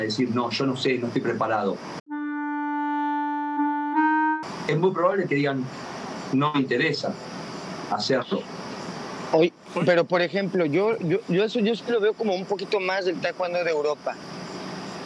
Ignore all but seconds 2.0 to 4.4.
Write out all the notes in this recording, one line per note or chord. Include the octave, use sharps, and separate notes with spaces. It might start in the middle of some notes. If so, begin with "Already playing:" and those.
D4
D4
D#4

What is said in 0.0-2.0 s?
decir, no, yo no sé, no estoy preparado.